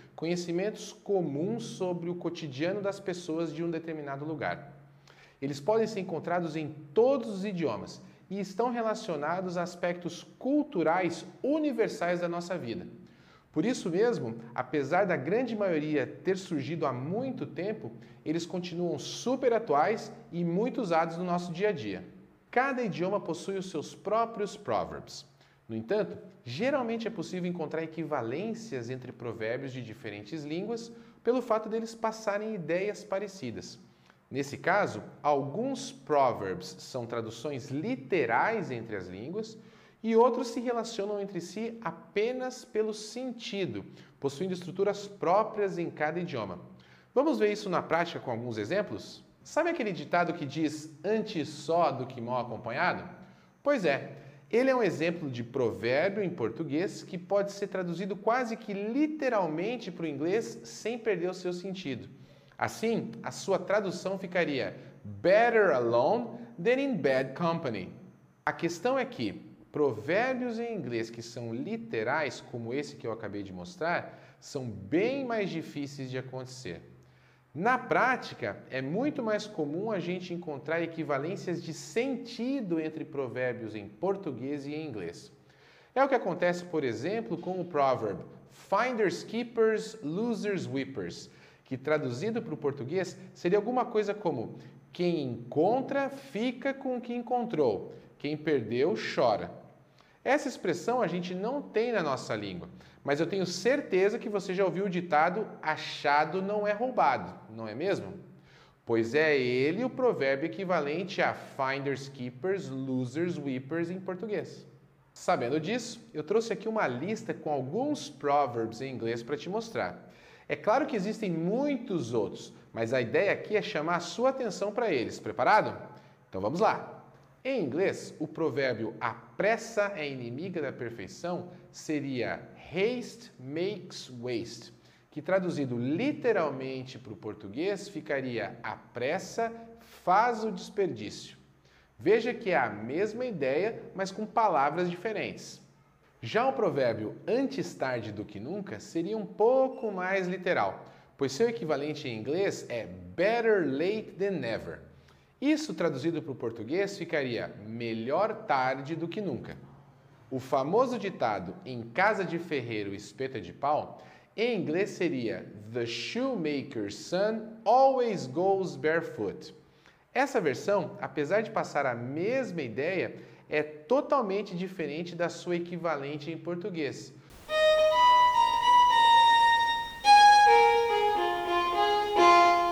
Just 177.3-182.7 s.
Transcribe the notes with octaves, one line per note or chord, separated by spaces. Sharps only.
D#5
B5
A#5
B5
A#5
G#5
A#4
G#4
F4
F4
G#4
F4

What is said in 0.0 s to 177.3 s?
conhecimentos comuns sobre o cotidiano das pessoas de um determinado lugar. Eles podem ser encontrados em todos os idiomas e estão relacionados a aspectos culturais universais da nossa vida. Por isso mesmo, apesar da grande maioria ter surgido há muito tempo, eles continuam super atuais e muito usados no nosso dia a dia. Cada idioma possui os seus próprios proverbs. No entanto, geralmente é possível encontrar equivalências entre provérbios de diferentes línguas pelo fato deles passarem ideias parecidas. Nesse caso, alguns proverbs são traduções literais entre as línguas e outros se relacionam entre si apenas pelo sentido, possuindo estruturas próprias em cada idioma. Vamos ver isso na prática com alguns exemplos? Sabe aquele ditado que diz antes só do que mal acompanhado? Pois é, ele é um exemplo de provérbio em português que pode ser traduzido quase que literalmente para o inglês sem perder o seu sentido. Assim, a sua tradução ficaria Better alone than in bad company. A questão é que provérbios em inglês que são literais, como esse que eu acabei de mostrar, são bem mais difíceis de acontecer. Na prática, é muito mais comum a gente encontrar equivalências de sentido entre provérbios em português e em inglês. É o que acontece, por exemplo, com o provérbio Finders keepers, losers weepers, que traduzido para o português seria alguma coisa como quem encontra fica com o que encontrou, quem perdeu chora. Essa expressão a gente não tem na nossa língua, mas eu tenho certeza que você já ouviu o ditado achado não é roubado, não é mesmo? Pois é ele o provérbio equivalente a finders keepers, losers weepers em português. Sabendo disso, eu trouxe aqui uma lista com alguns proverbs em inglês para te mostrar. É claro que existem muitos outros, mas a ideia aqui é chamar a sua atenção para eles. Preparado? Então vamos lá! Em inglês, o provérbio a pressa é inimiga da perfeição seria haste makes waste, que traduzido literalmente para o português ficaria a pressa faz o desperdício. Veja que é a mesma ideia, mas com palavras diferentes. Já o provérbio antes tarde do que nunca seria um pouco mais literal, pois seu equivalente em inglês é better late than never. Isso traduzido para o português ficaria melhor tarde do que nunca. O famoso ditado em casa de ferreiro espeta de pau, em inglês seria The shoemaker's son always goes barefoot. Essa versão, apesar de passar a mesma ideia, é totalmente diferente da sua equivalente em português,